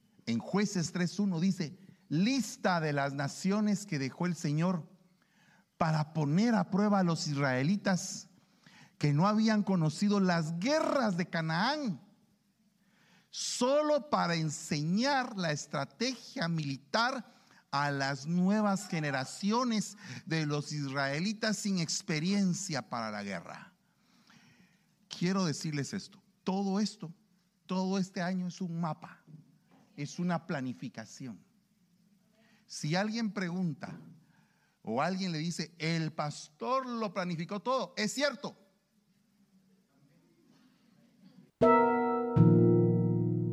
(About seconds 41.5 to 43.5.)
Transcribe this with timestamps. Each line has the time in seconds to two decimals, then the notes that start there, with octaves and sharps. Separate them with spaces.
41.61 B3 A#4 E5
42.36 A#2 D#3 F3